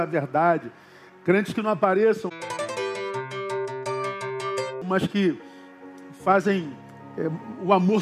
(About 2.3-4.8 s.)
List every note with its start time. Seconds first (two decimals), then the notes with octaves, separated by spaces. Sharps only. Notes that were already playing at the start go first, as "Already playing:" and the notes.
Already playing: E3
2.42 A2 C5
2.50 B4
2.59 A2 D5
2.69 C5
2.77 G3 B4
2.95 G3
3.14 C3
3.31 G3
3.50 C3
3.68 C3
3.86 C3 D5
4.04 G3
4.21 C3
4.40 G3
4.57 C3 C5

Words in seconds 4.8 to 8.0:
mas que fazem é, o amor